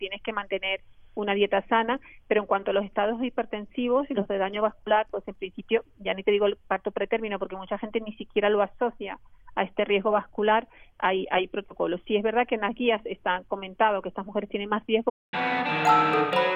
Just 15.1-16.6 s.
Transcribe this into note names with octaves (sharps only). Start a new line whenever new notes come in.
F2 B3
D#3 D4
F#5 A5 E6
A4
F#3 C5 B5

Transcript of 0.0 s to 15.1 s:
tienes que mantener una dieta sana, pero en cuanto a los estados hipertensivos y los de daño vascular, pues en principio, ya ni te digo el parto pretérmino, porque mucha gente ni siquiera lo asocia a este riesgo vascular, hay, hay protocolos. Sí es verdad que en las guías está comentado que estas mujeres tienen más riesgo,